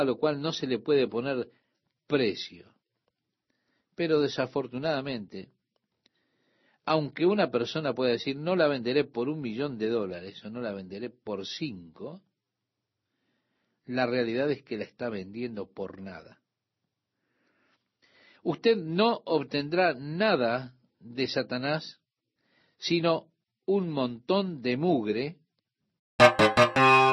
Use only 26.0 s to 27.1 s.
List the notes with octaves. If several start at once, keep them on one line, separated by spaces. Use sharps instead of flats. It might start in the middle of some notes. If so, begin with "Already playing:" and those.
A#2
G#2
A#2
C3